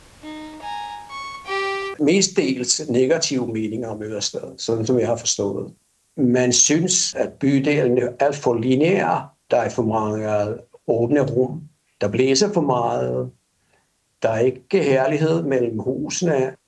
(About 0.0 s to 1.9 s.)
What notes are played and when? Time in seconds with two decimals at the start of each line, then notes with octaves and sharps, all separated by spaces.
0.22 D#4
0.61 G#5 A#5
1.10 C#6
1.46 G4 G5